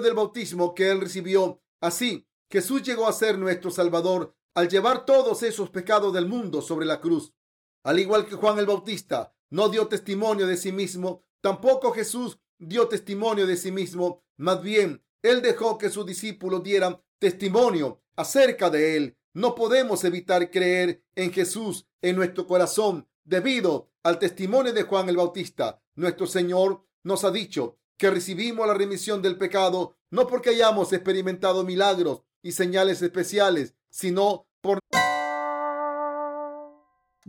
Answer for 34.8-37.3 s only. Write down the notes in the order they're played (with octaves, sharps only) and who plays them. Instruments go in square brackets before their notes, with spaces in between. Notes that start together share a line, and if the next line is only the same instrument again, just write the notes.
[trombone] D4 [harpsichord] C5 F#5 B5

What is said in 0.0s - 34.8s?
del bautismo que él recibió. Así, Jesús llegó a ser nuestro Salvador al llevar todos esos pecados del mundo sobre la cruz. Al igual que Juan el Bautista no dio testimonio de sí mismo, tampoco Jesús dio testimonio de sí mismo. Más bien, él dejó que sus discípulos dieran testimonio acerca de él. No podemos evitar creer en Jesús en nuestro corazón debido al testimonio de Juan el Bautista. Nuestro Señor nos ha dicho que recibimos la remisión del pecado no porque hayamos experimentado milagros y señales especiales, sino por